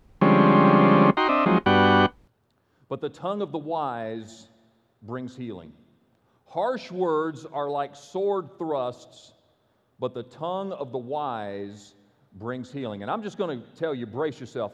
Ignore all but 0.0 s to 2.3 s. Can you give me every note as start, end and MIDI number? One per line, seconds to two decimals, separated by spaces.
0.21 1.10 50
0.21 1.10 53
0.21 1.10 55
0.21 1.10 56
0.21 1.10 60
0.21 1.10 61
1.17 1.28 63
1.17 1.28 66
1.17 1.28 79
1.17 1.28 82
1.17 1.28 84
1.29 1.45 60
1.29 1.45 62
1.29 1.45 75
1.29 1.45 76
1.46 1.58 53
1.46 1.58 54
1.46 1.58 56
1.46 1.58 60
1.46 1.58 63
1.66 2.06 43
1.66 2.06 59
1.66 2.06 62
1.66 2.06 66
1.66 2.06 78
1.66 2.06 79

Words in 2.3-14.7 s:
but the tongue of the wise brings healing. Harsh words are like sword thrusts, but the tongue of the wise brings healing. And I'm just going to tell you, brace yourself.